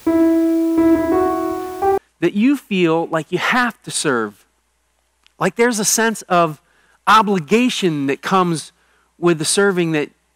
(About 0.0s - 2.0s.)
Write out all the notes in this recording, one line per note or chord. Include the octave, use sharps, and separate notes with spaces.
E4
E4
E4
F#4
G4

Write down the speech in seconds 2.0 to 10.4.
that you feel like you have to serve. Like there's a sense of obligation that comes with the serving that